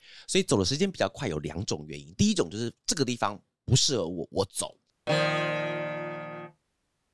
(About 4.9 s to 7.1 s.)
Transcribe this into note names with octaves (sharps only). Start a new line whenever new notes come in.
A#2 D#3 F3